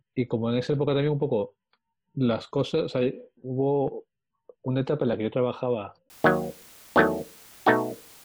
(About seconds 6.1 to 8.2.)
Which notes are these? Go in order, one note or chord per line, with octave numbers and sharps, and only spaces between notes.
D#2 D#3 F#3
E2 D#3 F#3 A3
B2 A3 D#4 F#4